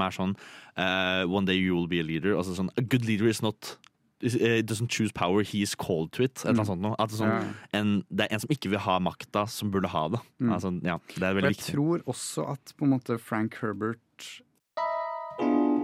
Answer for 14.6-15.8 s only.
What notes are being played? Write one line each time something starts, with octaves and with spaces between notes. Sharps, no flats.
D#5 E5 A#5 B5
B3 D4 E4 F4 G#4 B4